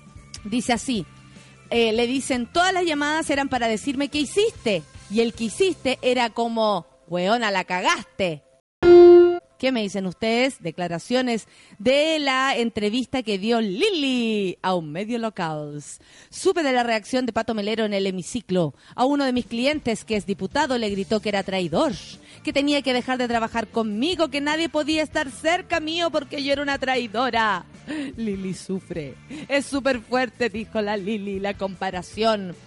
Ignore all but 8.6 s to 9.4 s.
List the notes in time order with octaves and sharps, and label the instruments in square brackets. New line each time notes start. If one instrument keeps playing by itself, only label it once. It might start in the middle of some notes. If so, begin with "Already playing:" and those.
[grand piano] F4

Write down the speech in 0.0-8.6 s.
Dice así, eh, le dicen, todas las llamadas eran para decirme qué hiciste. Y el que hiciste era como, weona, la cagaste.